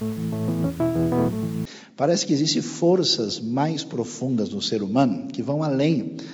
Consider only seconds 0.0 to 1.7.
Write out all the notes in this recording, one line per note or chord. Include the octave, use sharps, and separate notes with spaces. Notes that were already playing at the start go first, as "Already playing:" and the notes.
A2 A3
E3
A2 A3
E3 B3
E2 C#4
B2 E4
E2 B3
B2 B3
A3
A2 F#3
A3
E3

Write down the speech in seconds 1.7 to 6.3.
Parece que existem forças mais profundas no ser humano que vão além